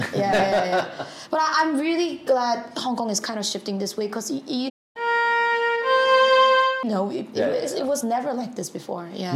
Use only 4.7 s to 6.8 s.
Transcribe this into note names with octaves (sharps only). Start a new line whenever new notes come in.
A#4
C5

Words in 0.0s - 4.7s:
Yeah, yeah, yeah. But I, I'm really glad Hong Kong is kind of shifting this way because you